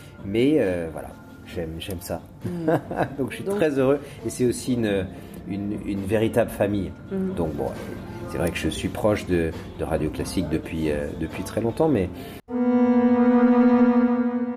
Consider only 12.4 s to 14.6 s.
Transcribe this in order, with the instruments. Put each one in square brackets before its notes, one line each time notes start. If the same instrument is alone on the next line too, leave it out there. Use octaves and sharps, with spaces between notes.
[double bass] A#3 B3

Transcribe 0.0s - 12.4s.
mais voilà, j'aime j'aime ça. Mhm. Donc je suis très heureux. Et c'est aussi une une, véritable famille. Mhm. Donc bon, c'est vrai que je suis proche de, Radio Classique depuis, euh, depuis très longtemps, mais